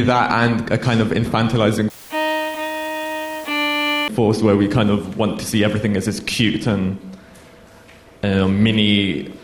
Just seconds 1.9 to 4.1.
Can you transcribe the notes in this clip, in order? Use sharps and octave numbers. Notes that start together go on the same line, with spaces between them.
D#4
D#4
D4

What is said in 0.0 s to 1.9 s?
that and a kind of infantilizing